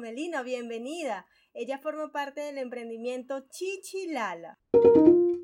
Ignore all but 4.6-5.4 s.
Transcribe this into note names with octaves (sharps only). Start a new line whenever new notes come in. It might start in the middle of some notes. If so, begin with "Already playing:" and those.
A#4
A#4
D#4
F4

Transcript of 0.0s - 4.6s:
Melina, bienvenida. Ella forma parte del emprendimiento Chichilala.